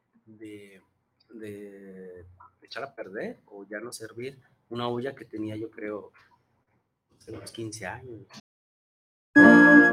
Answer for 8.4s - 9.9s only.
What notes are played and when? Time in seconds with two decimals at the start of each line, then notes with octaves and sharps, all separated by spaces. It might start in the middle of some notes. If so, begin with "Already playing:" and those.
9.36 F3 A#3 D4 G#6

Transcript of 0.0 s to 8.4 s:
de, echar a perder o ya no servir una olla que tenía, yo creo, de unos 15 años,